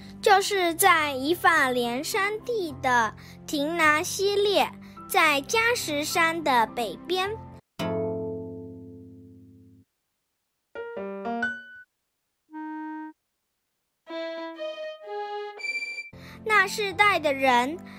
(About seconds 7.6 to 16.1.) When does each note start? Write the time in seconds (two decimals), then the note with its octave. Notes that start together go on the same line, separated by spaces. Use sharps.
7.79 F2 G#2 A3 B5
10.75 A#4
10.97 G3
11.25 A#3
11.42 F#6
12.51 D#4
14.10 E4
14.58 D#5
15.05 G#4
15.60 D7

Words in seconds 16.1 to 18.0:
那世代的人